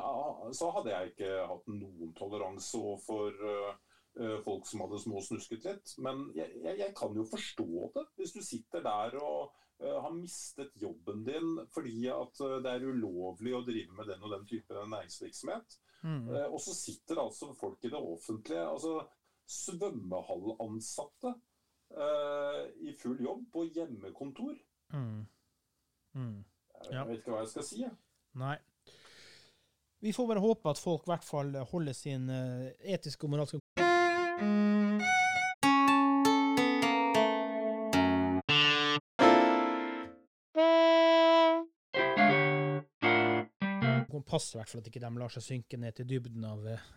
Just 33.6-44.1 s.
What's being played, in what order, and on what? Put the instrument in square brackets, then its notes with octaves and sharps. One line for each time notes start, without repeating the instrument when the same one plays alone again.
[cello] F4
G#3
F#5
[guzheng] C#4
A5
A4
B3
A#3
A3
F#2
[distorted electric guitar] D3
[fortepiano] A#3 C4 D4 E4 F4 A4
[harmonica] E4
[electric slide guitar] E4 G4 C5
G#3 A3 D4 C#5 F5
D3 G4 C#5
A2 D4 E4 F4 A#4 F#5
G3
C3 A3 A#3